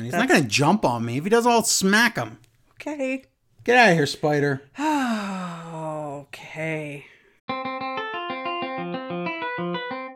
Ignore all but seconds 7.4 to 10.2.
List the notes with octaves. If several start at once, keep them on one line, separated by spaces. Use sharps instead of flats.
C4
C4
C4
A4
F4
C4
F4
C4
F3
C4
F3
E4
B4
F3
B4
C4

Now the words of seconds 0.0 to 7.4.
He's not gonna jump on me. If he does, I'll smack him. Okay. Get out of here, Spider. Okay.